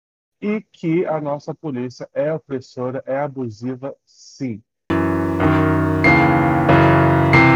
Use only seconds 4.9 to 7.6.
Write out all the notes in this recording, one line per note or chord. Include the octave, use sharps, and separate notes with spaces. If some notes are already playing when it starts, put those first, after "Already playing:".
Already playing: F#2 E3
F#2 D#3
D#2 C#3 E3 C7
F#2 C#3 E3
C3 E3 C7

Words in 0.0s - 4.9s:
e que a nossa polícia é opressora, é abusiva, sim.